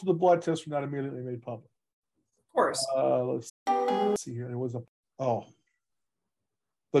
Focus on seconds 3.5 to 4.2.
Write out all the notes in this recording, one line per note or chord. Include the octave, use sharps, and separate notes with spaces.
B3 G4
G3 G#4
G#3